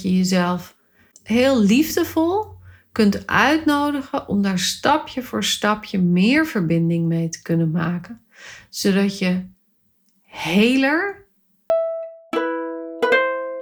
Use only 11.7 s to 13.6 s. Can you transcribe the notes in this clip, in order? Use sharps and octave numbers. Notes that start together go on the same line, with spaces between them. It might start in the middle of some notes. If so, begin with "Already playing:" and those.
Already playing: E5
E4 B4
B4
C5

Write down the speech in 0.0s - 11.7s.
je jezelf heel liefdevol kunt uitnodigen om daar stapje voor stapje meer verbinding mee te kunnen maken, zodat je heler